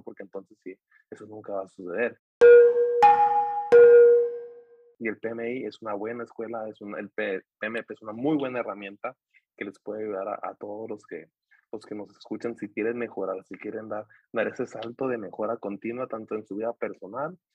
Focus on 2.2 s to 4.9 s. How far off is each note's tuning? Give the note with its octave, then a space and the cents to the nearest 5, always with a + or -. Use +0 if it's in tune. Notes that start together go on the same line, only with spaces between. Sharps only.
A#4 +45
G#5 -15
A#4 +35